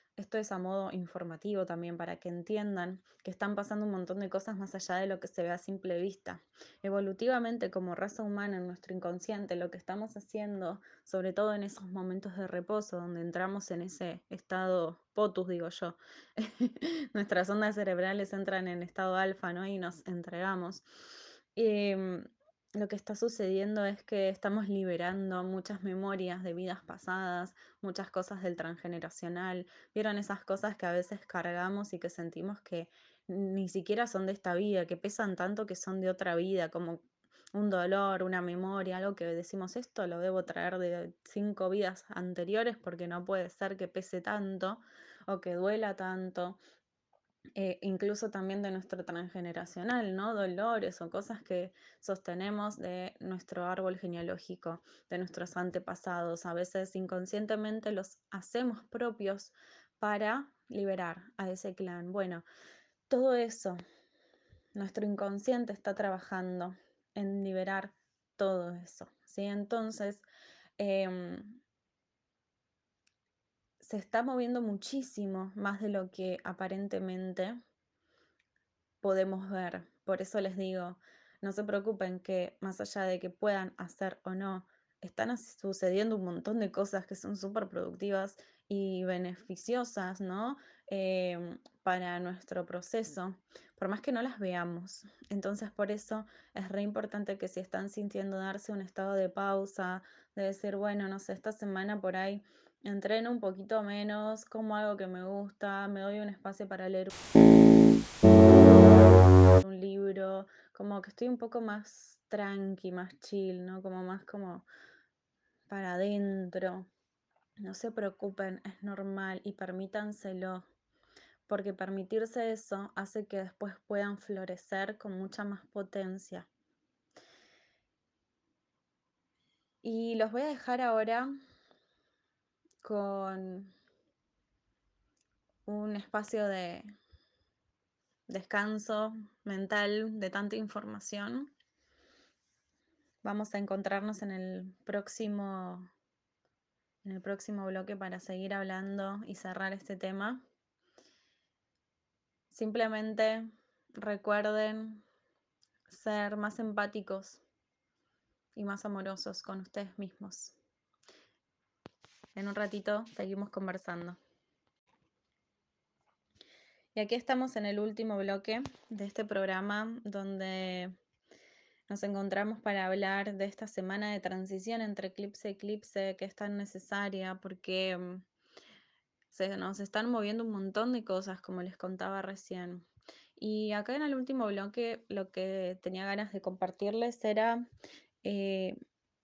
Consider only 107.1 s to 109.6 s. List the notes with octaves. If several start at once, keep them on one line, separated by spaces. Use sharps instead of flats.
A1
F#2 A2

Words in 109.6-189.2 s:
un libro, como que estoy un poco más tranqui, más chill, ¿no? Como más como para adentro. No se preocupen, es normal y permítanselo, porque permitirse eso hace que después puedan florecer con mucha más potencia. Y los voy a dejar ahora con un espacio de descanso mental de tanta información. Vamos a encontrarnos en el próximo en el próximo bloque para seguir hablando y cerrar este tema. Simplemente recuerden ser más empáticos y más amorosos con ustedes mismos. En un ratito seguimos conversando. Y aquí estamos en el último bloque de este programa donde nos encontramos para hablar de esta semana de transición entre eclipse y eclipse que es tan necesaria porque mm, se nos están moviendo un montón de cosas, como les contaba recién. Y acá en el último bloque lo que tenía ganas de compartirles era eh,